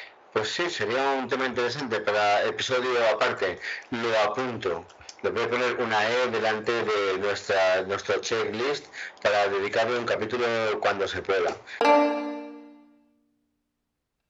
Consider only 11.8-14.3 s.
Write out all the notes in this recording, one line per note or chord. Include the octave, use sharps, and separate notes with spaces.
A#3 D4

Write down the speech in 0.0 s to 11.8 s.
Pues sí, sería un tema interesante para episodio aparte. Lo apunto. Le voy a poner una E delante de nuestra, nuestro checklist para dedicarle un capítulo cuando se pueda